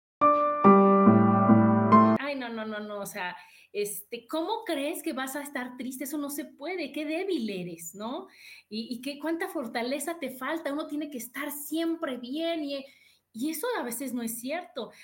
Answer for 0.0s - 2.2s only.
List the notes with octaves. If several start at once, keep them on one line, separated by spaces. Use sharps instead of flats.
D4 D6
G3 D6
A2
A2
A3 C6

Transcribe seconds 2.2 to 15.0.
ay, no, no, no, no, o sea, este, ¿cómo crees que vas a estar triste? Eso no se puede, qué débil eres, ¿no? Y, y qué, cuánta fortaleza te falta, uno tiene que estar siempre bien y, y eso a veces no es cierto.